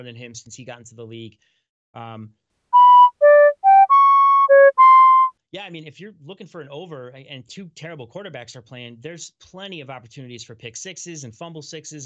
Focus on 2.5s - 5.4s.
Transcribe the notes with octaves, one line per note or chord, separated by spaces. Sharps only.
B5
D5
G5
C#6
C#5
C6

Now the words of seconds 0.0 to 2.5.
than him since he got into the league. Um,